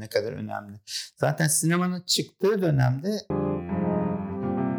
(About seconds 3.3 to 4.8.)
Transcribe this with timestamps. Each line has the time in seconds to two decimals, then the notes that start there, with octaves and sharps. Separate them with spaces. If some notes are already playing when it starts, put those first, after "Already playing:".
Already playing: F2 D3 G3 D4 G#4 C5
3.69 G2 C3 F3 G#3 D#4
4.28 G2 G3 C4 G4
4.43 A#2
4.57 C3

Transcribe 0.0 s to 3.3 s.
Ne kadar önemli. Zaten sinemanın çıktığı dönemde